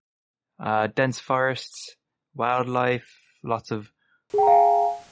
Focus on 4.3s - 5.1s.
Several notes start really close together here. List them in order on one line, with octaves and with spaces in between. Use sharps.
G#4 G5 A#5 F5 G#5